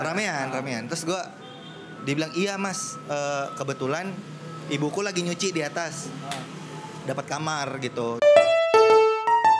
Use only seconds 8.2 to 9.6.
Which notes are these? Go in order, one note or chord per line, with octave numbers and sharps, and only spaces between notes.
D5
E5
A4
A4
A#5
A5